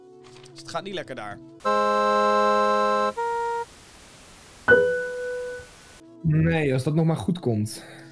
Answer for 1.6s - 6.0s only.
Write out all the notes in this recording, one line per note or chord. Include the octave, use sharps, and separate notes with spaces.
G#3 C5 E6
A#4
B4 F#6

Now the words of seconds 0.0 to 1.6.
Dus het gaat niet lekker daar.